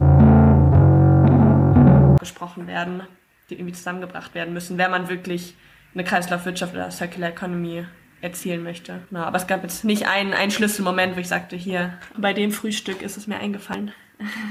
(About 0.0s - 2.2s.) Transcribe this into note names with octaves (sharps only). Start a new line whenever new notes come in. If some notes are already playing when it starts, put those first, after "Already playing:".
Already playing: E2 C#3
A3
F#2 C#3
A3
B3
A3
D#2 C#3 B3
F#3
G#3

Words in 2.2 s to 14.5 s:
gesprochen werden, die irgendwie zusammengebracht werden müssen, wenn man wirklich eine Kreislaufwirtschaft oder Circular Economy erzielen möchte. Ja, aber es gab jetzt nicht einen, einen Schlüsselmoment, wo ich sagte, hier, bei dem Frühstück ist es mir eingefallen.